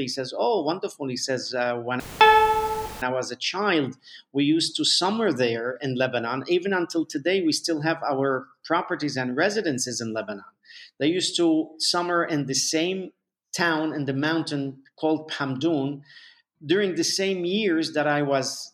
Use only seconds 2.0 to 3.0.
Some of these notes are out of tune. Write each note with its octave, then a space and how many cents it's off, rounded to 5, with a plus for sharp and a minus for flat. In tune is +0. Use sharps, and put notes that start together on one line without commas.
A4 -5 A5 -35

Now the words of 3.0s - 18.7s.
I was a child, we used to summer there in Lebanon. Even until today, we still have our properties and residences in Lebanon. They used to summer in the same town in the mountain called Hamdoun during the same years that I was